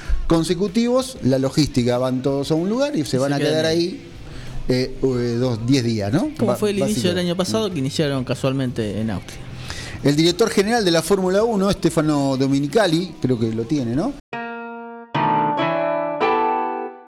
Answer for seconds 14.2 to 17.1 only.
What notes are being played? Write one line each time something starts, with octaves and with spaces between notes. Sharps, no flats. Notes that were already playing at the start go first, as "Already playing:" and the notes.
A#3
B2 D3 D#3 F3 A3
E3 D4 E4 C#5
B3 E4 G4 A4 G5 A5